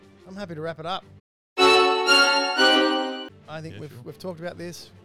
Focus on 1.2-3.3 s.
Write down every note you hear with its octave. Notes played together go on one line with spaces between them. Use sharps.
C#4 F#4 A4 E6
C#4 F#4 A4 F6
C4 D#4 G4 F#6